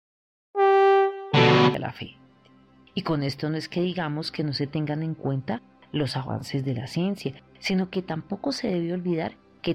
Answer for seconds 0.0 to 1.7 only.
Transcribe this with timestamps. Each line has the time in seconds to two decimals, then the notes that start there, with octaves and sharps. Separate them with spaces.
0.57 G4
1.34 B2 D3 A4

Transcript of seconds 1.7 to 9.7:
a la fe. Y con esto no es que digamos que no se tengan en cuenta los avances de la ciencia, sino que tampoco se debe olvidar que